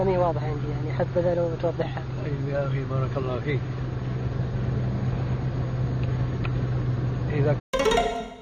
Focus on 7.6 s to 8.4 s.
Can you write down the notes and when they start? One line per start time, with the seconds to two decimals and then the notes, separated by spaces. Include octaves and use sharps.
7.74 C5
7.80 C#4
7.85 A4
7.91 A#4
7.97 F5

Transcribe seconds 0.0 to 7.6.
ما واضحة عندي يعني حبذا لو توضحها. طيب يا أخي بارك الله فيك. إذا